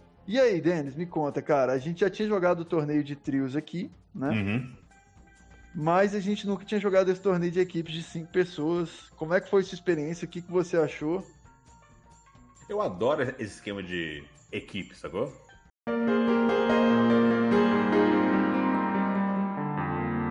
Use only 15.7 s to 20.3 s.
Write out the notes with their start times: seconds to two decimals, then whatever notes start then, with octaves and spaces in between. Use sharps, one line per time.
15.87 A#3 A#4 D5
16.07 A#3 G#4 C5
16.28 A#3 G4 A#4
16.49 A#3 G#4 C5
16.69 A#3 C5 D#5
16.90 A#2
17.10 A#3 A#4 D5
17.31 A#3
17.51 G3 G#4 C5
17.71 G#2
17.92 D#4 F4 G#4
18.13 C4
18.33 G3 G4
18.54 C4
18.75 C4
18.95 G3
19.16 G3
19.37 G3
19.57 D3
19.77 F2
19.98 A#3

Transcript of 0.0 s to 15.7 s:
E aí, Denis, me conta, cara. A gente já tinha jogado o torneio de trios aqui, né? Uhum. Mas a gente nunca tinha jogado esse torneio de equipes de cinco pessoas. Como é que foi sua experiência? O que, que você achou? Eu adoro esse esquema de equipe, sacou?